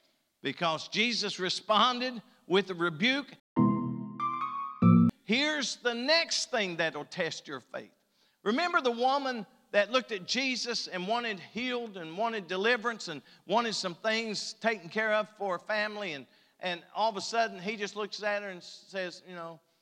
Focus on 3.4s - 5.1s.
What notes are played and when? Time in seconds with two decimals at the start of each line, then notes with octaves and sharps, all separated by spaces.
3.56 C3 E3 G#3 B3 E4 A#5 C6
4.20 C6 D6
4.33 D6
4.41 C#6 D#6
4.82 A2 F3 A#3 D6 E6